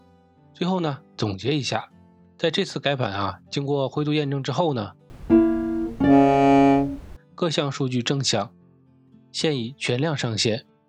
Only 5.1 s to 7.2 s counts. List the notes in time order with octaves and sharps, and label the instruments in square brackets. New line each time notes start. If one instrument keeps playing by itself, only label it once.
[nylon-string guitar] A#3 E4
[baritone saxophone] C#3 [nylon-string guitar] C#4 D5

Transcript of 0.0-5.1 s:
最后呢总结一下，在这次改版啊，经过灰度验证之后呢。